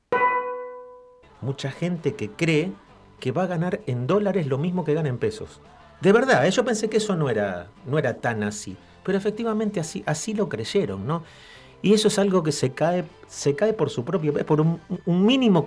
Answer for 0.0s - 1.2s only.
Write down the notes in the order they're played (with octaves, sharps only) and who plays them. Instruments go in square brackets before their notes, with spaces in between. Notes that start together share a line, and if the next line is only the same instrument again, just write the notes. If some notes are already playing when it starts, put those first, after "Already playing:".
[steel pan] B4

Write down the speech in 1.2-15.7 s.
mucha gente que cree que va a ganar en dólares lo mismo que gana en pesos. De verdad, ¿eh? yo pensé que eso no era, no era tan así, pero efectivamente así, así lo creyeron, ¿no? Y eso es algo que se cae, se cae por su propio por un, mínimo